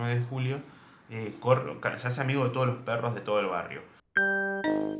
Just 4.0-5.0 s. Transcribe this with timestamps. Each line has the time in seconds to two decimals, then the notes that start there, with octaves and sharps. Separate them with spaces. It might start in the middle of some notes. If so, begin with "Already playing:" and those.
4.17 G3 G6
4.64 G#1 D#4 D#5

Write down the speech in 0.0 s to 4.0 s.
9 de julio, eh, corre- se hace amigo de todos los perros de todo el barrio.